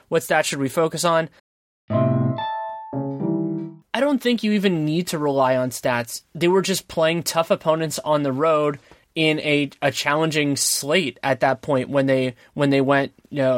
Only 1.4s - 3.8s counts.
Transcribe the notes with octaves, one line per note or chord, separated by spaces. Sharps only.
A2 C3 D#5 E5 C6
A5
C#3
D#3 E3 G3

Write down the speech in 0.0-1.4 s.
What stats should we focus on?